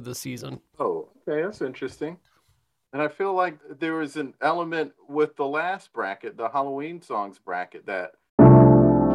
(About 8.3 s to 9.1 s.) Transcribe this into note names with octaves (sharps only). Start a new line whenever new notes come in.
C2 C3 F3 A3 D4